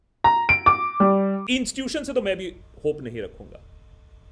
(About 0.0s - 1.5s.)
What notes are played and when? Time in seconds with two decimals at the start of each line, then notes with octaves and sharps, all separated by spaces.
0.24 A#5
0.49 D7
0.66 D6
1.00 G3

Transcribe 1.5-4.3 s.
इंस्टीट्यूशन से तो मैं भी होप नहीं रखूँगा।